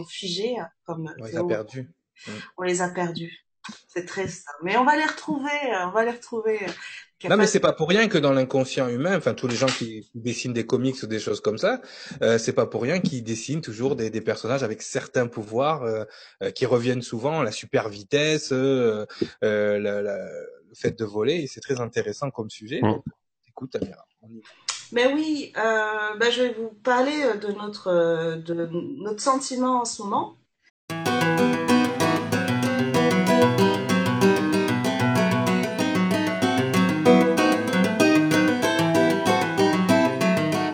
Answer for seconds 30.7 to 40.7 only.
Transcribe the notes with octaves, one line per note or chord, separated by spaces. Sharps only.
E3
B3 F#4 C5
E3
G3 B3
E3
B3 D#4 F#4 C5
C3
E3 A3 D#4 F#4
A2
F#3 C4
B2
F#3 C4
C3
E3 B3
F#3
B3 E4 B4
B2
G3 D#4
C3
F#3 C4
B2
G3 D#4
D#3
G3 D#4
B2
A3 C4
B2
F#3 A3
B2
F#3 B3 F#4
A3
C4 D#4
F#3
A3 D#4
F#3
C4 F#4 A4
C3
F#3 C4
D#3
F#3 B3 E4
E3
A3 C4 D#4 F#4
A2
C4
F#3
A3
D#4 G4 D#5
D#3
F#3 C4 D#4
B3
E4 A4 C5
E3
B3 E4 G4
G3
C4 F#4 A4 C5
E3
G3 D#4 G4
F#3
C4 E4 A4
C3
F#3 A3
D#3
A3 D#4 F#4